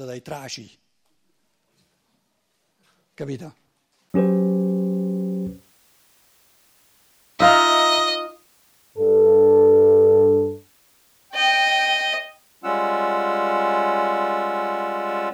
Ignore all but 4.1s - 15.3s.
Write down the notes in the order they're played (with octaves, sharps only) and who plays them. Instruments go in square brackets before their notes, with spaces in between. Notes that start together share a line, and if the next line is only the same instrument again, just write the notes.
[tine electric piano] F#3 C#4 G4 B4 C5
[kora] D#4 F4 [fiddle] D#5 [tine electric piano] E5 A#5
[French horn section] G2 A4
[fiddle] D#5 [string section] G5
[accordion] G3 G#3 C#4 F4 F#5 E6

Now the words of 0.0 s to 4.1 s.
dai traci, capito?